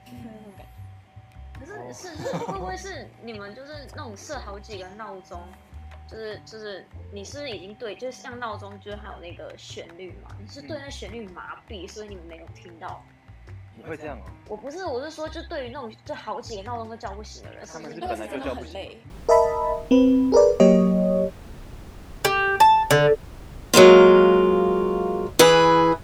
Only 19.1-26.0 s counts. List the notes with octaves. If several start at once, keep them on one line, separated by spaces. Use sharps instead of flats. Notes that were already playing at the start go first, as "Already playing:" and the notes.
A#4 D#5 E5 A5 B5
C4 B4
G#4 A#4 B4 D5
F#3 A#3 G4 C#5 D#5
G4
A5
D3
F#3 G#3 A#3 F4
E3 G#4 B4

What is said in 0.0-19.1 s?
那种感觉。可是是是会不会是你们就是那种设好几个闹钟，就是就是你是不是已经对，就是像闹钟就是还有那个旋律嘛？你是对那旋律麻痹，所以你们没有听到。你会这样哦？我不是，我是说，就对于那种就好几个闹钟都叫不醒的人，他们是本来就叫不醒。